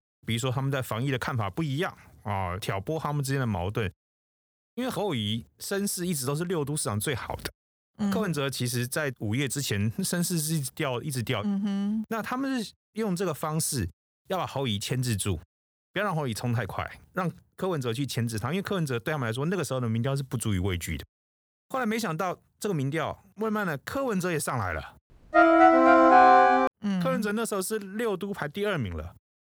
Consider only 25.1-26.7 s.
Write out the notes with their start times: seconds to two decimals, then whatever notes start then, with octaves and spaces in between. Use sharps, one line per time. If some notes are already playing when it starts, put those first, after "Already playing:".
25.34 E4 D#5 F5
25.59 E5 F#5
25.73 C4
25.85 F5 G5
26.10 G4 F#5 G#5
26.49 C4